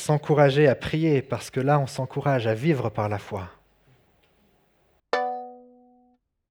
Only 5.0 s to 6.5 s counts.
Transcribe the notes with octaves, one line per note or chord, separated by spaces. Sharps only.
B3 D5 F#5